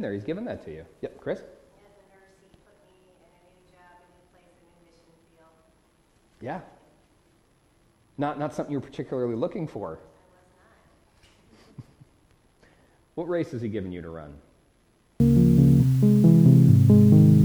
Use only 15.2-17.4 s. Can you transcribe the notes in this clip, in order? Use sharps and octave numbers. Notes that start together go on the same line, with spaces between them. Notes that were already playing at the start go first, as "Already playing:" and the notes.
Already playing: D2 C#3 A#3
F3
C#3
C3
G#3
E3
C3
G#2
G#3
D#3